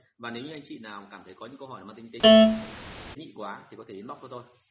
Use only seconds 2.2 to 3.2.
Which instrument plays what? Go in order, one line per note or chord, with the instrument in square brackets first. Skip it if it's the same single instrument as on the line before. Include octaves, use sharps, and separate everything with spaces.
[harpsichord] A3